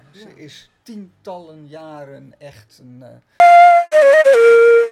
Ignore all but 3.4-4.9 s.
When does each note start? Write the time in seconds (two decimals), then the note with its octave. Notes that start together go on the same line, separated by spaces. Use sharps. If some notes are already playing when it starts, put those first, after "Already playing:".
Already playing: F5
3.93 D#5
4.02 C#5
4.13 D#5
4.25 C#5
4.35 A#4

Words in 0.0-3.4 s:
Ze is tientallen jaren echt een, eh,